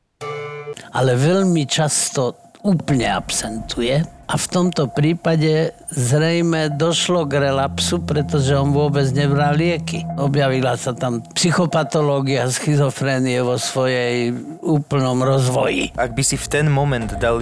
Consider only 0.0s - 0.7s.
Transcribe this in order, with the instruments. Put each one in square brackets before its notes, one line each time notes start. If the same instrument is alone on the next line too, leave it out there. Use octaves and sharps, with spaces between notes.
[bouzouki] D3